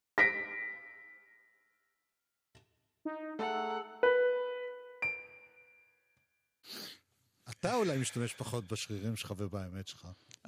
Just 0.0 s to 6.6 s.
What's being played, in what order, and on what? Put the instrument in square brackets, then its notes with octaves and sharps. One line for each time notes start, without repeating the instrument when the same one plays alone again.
[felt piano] A#6 B6 D7
[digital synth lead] D#4
[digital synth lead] A3 [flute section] G#4 A#5 E6 [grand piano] A4 [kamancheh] F#5
[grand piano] B4
D7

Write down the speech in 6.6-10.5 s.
אתה אולי משתמש פחות בשרירים שלך ובאמת שלך.